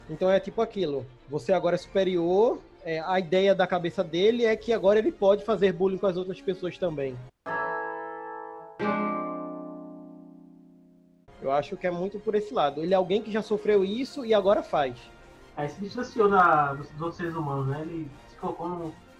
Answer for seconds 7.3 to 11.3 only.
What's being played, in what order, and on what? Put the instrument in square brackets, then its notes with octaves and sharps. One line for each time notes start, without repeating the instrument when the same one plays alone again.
[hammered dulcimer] E3 E4 A4 A#5
[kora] F3 G#3 C4 D4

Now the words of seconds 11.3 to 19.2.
Eu acho que é muito por esse lado. Ele é alguém que já sofreu isso e agora faz. Aí se distanciou dos, outros seres humanos, né? Ele se colocou